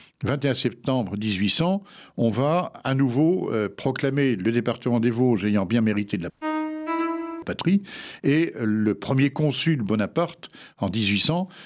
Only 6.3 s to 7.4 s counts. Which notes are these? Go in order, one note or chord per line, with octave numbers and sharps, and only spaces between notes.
D#4
E4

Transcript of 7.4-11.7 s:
patrie, et le premier consul Bonaparte, en 1800,